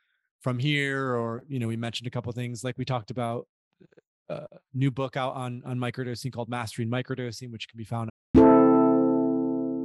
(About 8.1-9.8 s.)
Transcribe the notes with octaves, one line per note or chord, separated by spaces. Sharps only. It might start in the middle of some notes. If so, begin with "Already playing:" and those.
C4 E4 A4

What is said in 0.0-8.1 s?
from here, or you know, we mentioned a couple things like we talked about a uh, new book out on on microdosing called Mastering Microdosing, which can be found